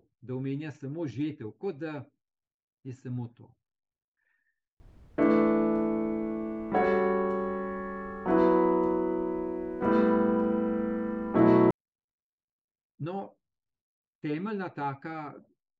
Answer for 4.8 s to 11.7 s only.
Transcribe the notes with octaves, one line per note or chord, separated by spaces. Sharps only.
E3 A3 D4
G3 C#4 F#4 A4 C#5
F#3 B3 E4 B4
A2 G3 B3
B2 F#3 A3 E4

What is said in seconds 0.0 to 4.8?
da omenja samo žetev, kot da je samo to.